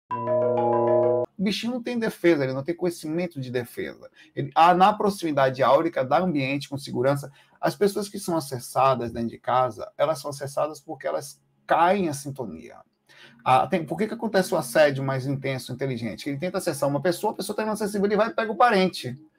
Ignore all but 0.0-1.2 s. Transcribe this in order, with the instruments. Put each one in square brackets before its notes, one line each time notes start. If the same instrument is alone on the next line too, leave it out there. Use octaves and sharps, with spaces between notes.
[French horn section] A#2 [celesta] B5
[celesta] D#5
B4
G#5
B5
D#5
B4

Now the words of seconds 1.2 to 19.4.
o bichinho não tem defesa, ele não tem conhecimento de defesa. Ele, ah, na proximidade áurica da ambiente com segurança, as pessoas que são acessadas dentro de casa, elas são acessadas porque elas caem a sintonia. Ah, tem, por que, que acontece o assédio mais intenso, inteligente? Ele tenta acessar uma pessoa, a pessoa está inacessível, ele vai e pega o parente.